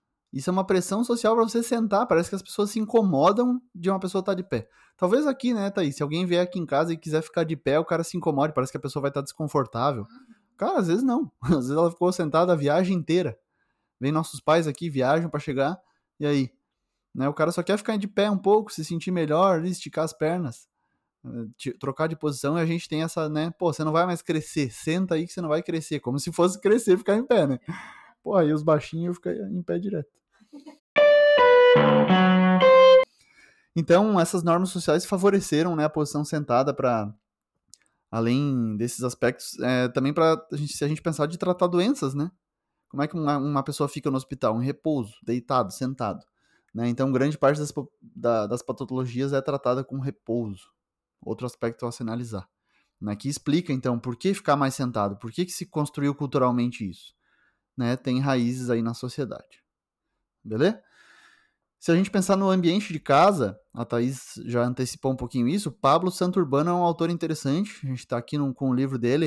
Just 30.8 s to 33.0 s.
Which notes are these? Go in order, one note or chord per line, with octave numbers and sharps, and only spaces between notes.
D5
B4
D2
F#3
C5